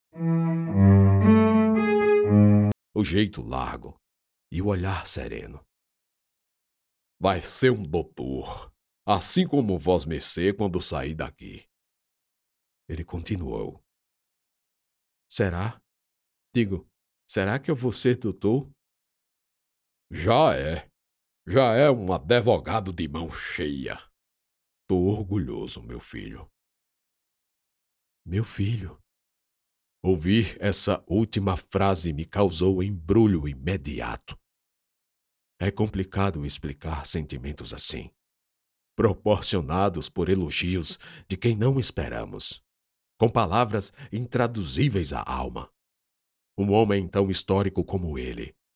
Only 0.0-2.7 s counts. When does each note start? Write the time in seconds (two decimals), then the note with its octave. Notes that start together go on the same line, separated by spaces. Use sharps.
0.16 E3
0.73 G2
1.21 A3
1.75 G#4
2.25 G#2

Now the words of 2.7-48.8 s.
o jeito largo e o olhar sereno. Vai ser um doutor, assim como vós mercê quando saí daqui. Ele continuou. Será? Digo, será que eu vou ser doutor? Já é. Já é um advogado de mão cheia. Tô orgulhoso, meu filho. Meu filho. Ouvir essa última frase me causou embrulho imediato. É complicado explicar sentimentos assim proporcionados por elogios de quem não esperamos, com palavras intraduzíveis à alma. Um homem tão histórico como ele,